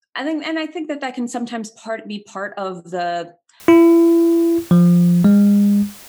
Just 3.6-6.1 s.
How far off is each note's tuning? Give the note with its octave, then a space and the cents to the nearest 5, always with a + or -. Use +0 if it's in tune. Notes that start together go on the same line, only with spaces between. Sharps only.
E4 +30
F3 +0
G#3 -35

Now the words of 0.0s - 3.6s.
I think, and I think that that can sometimes part be part of the